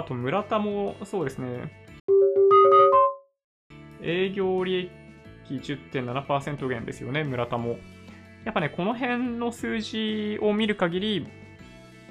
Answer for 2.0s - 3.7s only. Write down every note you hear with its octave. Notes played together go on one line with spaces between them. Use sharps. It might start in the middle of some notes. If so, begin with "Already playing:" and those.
G4
C#5
G4
G4 D#6
C#5
D#6
C#5
C#5 C6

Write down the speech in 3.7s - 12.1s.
営業利 益10.7%減ですよね、村田も。やっぱね、この辺の数字を見る限り、